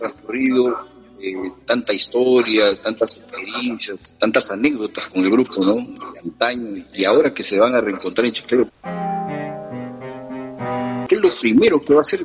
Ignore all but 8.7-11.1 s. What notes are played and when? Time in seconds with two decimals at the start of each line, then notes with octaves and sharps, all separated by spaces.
8.84 F3 G#3 C4 G4
9.27 D3
9.71 B2
10.00 C3
10.29 C3
10.59 B2 G3 B3 D#4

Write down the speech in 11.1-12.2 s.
¿qué es lo primero que va a hacer